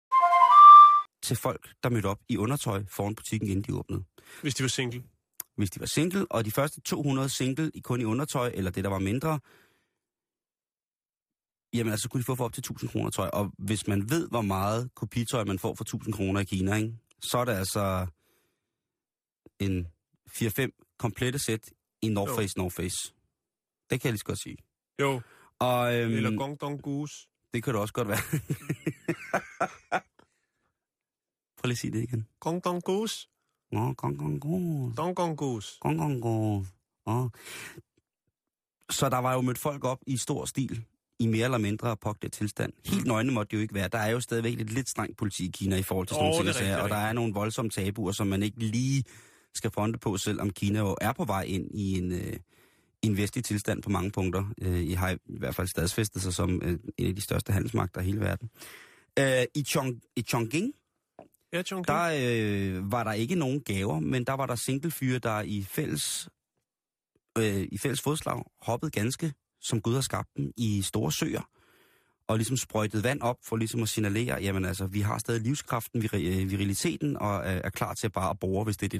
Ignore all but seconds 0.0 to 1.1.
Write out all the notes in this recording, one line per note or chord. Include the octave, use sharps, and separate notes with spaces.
C6
F5
C6
B5
D6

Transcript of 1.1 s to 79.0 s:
til folk, der mødte op i undertøj foran butikken, inden de åbnede Hvis de var single. hvis de var single, og de første 200 single i kun i undertøj, eller det, der var mindre, jamen altså, så kunne de få for op til 1000 kroner tøj. Og hvis man ved, hvor meget kopitøj man får for 1000 kroner i Kina, ikke? så er det altså en 4-5 komplette sæt i North. Face, North Face. Det kan jeg lige så godt sige. Jo, Og øhm, eller Gong Dong Goose. det kan det også godt være. Prøv lige at sige det igen. Gong Dong Goose. Nå, gong, gong, gong. Dong Gong Goose. Gong, gong, gong. Åh. Så der var jo mødt folk op i stor stil, i mere eller mindre påklædt tilstand. Helt nøgne måtte det jo ikke være. Der er jo stadigvæk et lidt strengt politi i Kina i forhold til sådan nogle ting, og, der er nogle voldsomme tabuer, som man ikke lige skal fronte på, selvom Kina jo er på vej ind i en, øh, en vestlig tilstand på mange punkter. Øh, I har i hvert fald stadsfæstet sig som øh, en af de største handelsmagter i hele verden. Øh, i, Chong, I Chongqing, Ja, Chong der øh, var der ikke nogen gaver, men der var der singlefyre, der i fælles, øh, i fælles fodslag hoppede ganske, som Gud har skabt dem, i store søer, og ligesom sprøjtede vand op for ligesom at signalere, jamen altså, vi har stadig livskraften, vir- øh, viriliteten, og øh, er klar til bare at bore, hvis det er det,